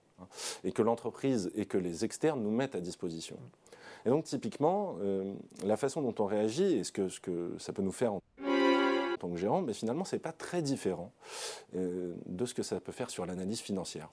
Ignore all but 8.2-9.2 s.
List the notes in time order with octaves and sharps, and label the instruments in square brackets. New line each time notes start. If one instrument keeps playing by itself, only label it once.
[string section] C#4 F4 G4 C5 B5